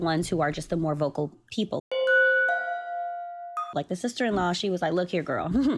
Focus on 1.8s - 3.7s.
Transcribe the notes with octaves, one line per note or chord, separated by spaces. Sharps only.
C5
F#6
F5
D#6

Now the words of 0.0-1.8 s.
ones who are just the more vocal people.